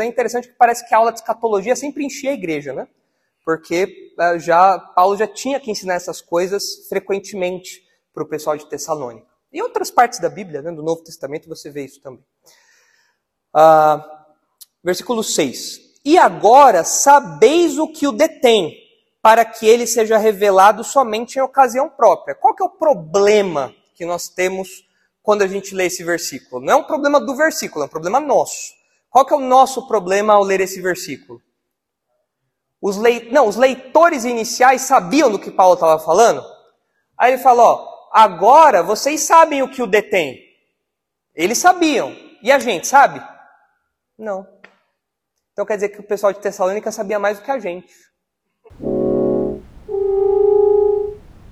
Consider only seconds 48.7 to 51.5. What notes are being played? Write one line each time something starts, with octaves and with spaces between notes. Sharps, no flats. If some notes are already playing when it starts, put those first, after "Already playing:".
C#3 G#3 B3 C#4 D#4 F#4
G4 G#4